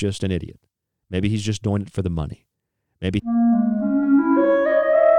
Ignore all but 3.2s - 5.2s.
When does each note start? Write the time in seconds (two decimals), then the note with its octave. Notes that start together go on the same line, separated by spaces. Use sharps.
3.25 A#3
3.53 G#3
3.81 C#4
4.00 C#4
4.18 E4
4.37 C#5
4.66 D#5
4.83 D#5
4.94 E5